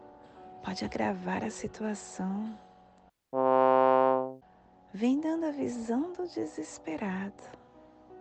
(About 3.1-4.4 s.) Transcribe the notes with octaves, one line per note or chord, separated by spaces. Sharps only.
C3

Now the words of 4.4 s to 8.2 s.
vem dando a visão do desesperado,